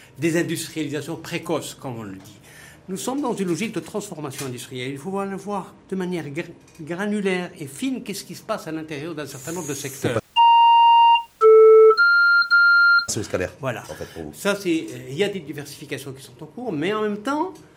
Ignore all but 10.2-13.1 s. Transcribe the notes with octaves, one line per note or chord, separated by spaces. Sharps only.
A#5
A4
F6
F6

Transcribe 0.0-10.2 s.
désindustrialisation précoce, comme on le dit. Nous sommes dans une logique de transformation industrielle. Il faut voir de manière granulaire et fine qu'est-ce qui se passe à l'intérieur d'un certain nombre de secteurs.